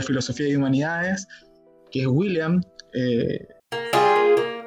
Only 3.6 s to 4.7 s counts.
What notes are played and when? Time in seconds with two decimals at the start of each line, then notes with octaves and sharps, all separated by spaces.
3.72 A#3
3.93 G3 F4 G#4
4.16 A#3
4.37 A#3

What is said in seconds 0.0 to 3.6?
filosofía y humanidades, que es William. Eh,